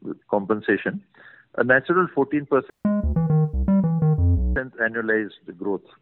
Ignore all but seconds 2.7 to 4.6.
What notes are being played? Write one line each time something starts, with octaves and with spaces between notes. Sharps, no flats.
G#3
D2
E3
D#3
C2
G3
E3
D#3
F2
B1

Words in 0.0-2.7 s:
compensation a natural 14%